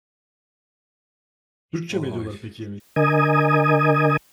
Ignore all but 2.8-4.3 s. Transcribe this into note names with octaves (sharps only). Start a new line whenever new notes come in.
D3 A#4 D#5 G#5 D#6